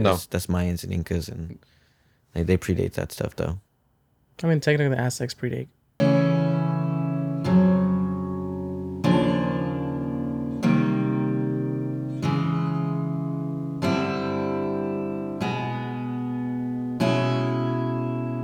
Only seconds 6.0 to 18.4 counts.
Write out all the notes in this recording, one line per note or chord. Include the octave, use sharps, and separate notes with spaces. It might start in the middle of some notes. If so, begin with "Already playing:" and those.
Already playing: C#3 E3 A3 C#4 E4
F2 C#3 F#3
D#2 C#3 F3 A#3 D4
C3 D#3 G3 A#3
C#3 E3 G#3
G2 D3 G3 C4 E4
B2 G#3 B3
B2 G#3 C#4 E4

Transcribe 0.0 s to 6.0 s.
No. That's, that's Mayans and Incas, and they, they predate that stuff, though. I mean, technically, the Aztecs predate